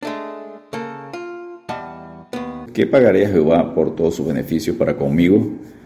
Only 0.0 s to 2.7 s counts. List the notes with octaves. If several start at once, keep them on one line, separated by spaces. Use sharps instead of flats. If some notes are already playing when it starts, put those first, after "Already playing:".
G#3 A3 D4
C#3 A#3 A4
F4
E2 G3 D#5 F#5 A5
D#2 B3